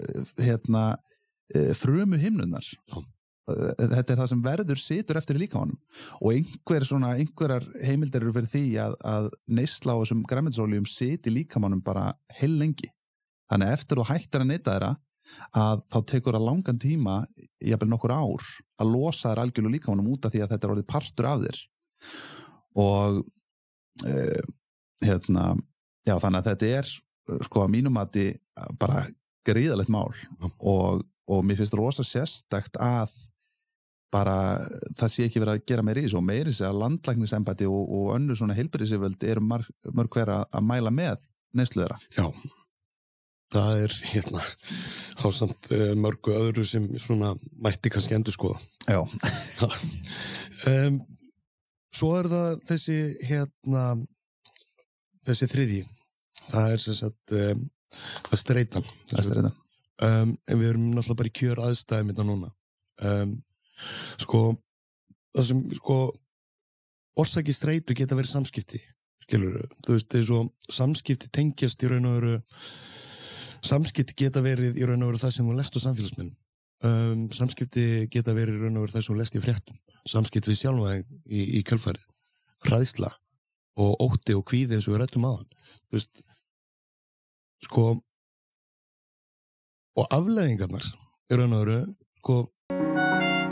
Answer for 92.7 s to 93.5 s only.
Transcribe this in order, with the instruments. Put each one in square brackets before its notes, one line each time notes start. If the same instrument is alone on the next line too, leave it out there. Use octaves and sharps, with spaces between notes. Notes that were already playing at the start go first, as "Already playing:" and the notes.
Already playing: [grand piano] F#3 C#4
D#3
[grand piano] D#3 [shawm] F#5
[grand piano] F#3
[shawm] F5
[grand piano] C#4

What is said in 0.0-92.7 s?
hérna frumu himnunar þetta er það sem verður situr eftir líka honum og einhver svona, einhverjar heimildir eru fyrir því að, að neysla á þessum græmiðsóljum siti líka honum bara heil lengi þannig að eftir þú hættir að neyta þeirra að þá tekur það langan tíma jafnvel nokkur ár að losa þær algjörlu líkamannum út af því að þetta er orðið partur af þér. Og eh, hérna já þannig að þetta er sko að mínum að þetta bara gríðalegt mál og, og mér finnst rosa sérstakt að bara það sé ekki verið að gera meiri í þessu og meiri sé að landlæknisembati og, og önnur svona heilbyrðisiföld eru mörg hver að mæla með neysluðra Já það er hérna ásamt uh, mörgu öðru sem svona mætti kannski endur skoða Já um, Svo er það þessi hérna þessi þriði það er sem sagt um, það er streytan um, en við erum náttúrulega bara í kjör aðstæðum þetta núna. Sko það sem sko orsaki streytu geta verið samskipti skilur þú veist, og samskipti tengjast í raun og veru samskipti geta verið í raun og veru það sem þú lest á samfélagsmyndum um, samskipti geta verið í raun og veru það sem þú lest í fréttum. Samskipti við sjálfvæðing í, í kjölfarið. Hræðsla og ótti og kvíði eins og við rættum aðan þú veist sko og afleðingarnar í raun og veru sko